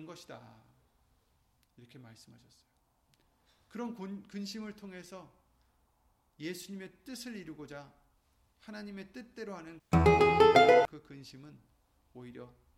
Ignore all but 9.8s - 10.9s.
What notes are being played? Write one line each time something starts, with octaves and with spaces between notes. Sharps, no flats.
E2
G#4
G#4
A4
F5
B4